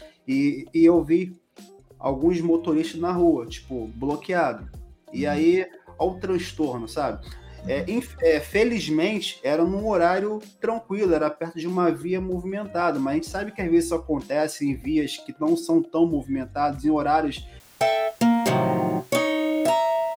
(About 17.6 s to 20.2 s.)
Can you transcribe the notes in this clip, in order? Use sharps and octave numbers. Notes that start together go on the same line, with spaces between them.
A4 E5 G5
A#3
A2 C3 D#3 F3 F#3
D#4 C#5
E5 A#5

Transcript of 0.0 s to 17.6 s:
e, e eu vi alguns motoristas na rua, tipo, bloqueado. E uhum. aí, olha o transtorno, sabe? É, é, felizmente, era num horário tranquilo, era perto de uma via movimentada, mas a gente sabe que às vezes isso acontece em vias que não são tão movimentadas, em horários